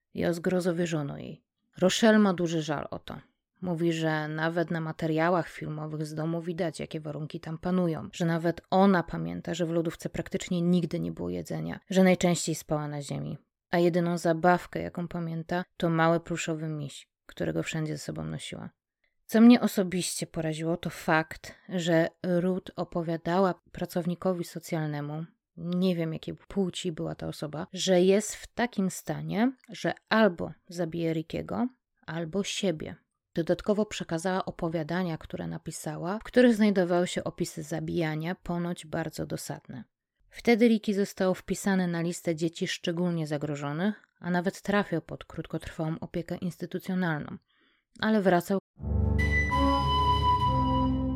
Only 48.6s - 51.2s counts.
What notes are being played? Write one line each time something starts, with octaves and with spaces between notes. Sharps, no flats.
D2 G2
B6
C#2 C#4 B5
D2 G#2 C#3
F1 C2 C4 B5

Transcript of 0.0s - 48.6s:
i o zgrozo wierzono jej. Rochelle ma duży żal o to. Mówi, że nawet na materiałach filmowych z domu widać, jakie warunki tam panują, że nawet ona pamięta, że w lodówce praktycznie nigdy nie było jedzenia, że najczęściej spała na ziemi. A jedyną zabawkę, jaką pamięta, to mały pluszowy miś, którego wszędzie ze sobą nosiła. Co mnie osobiście poraziło, to fakt, że Ruth opowiadała pracownikowi socjalnemu, nie wiem jakiej płci była ta osoba, że jest w takim stanie, że albo zabije Rickiego, albo siebie. Dodatkowo przekazała opowiadania, które napisała, w których znajdowały się opisy zabijania, ponoć bardzo dosadne. Wtedy Ricky został wpisany na listę dzieci szczególnie zagrożonych, a nawet trafił pod krótkotrwałą opiekę instytucjonalną, ale wracał